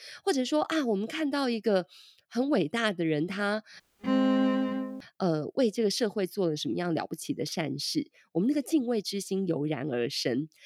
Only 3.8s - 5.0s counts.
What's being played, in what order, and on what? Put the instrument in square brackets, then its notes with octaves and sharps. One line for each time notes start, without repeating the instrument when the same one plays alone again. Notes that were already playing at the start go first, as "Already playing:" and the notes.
[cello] G#3 C4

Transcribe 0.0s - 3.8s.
或者说啊，我们看到一个很伟大的人，他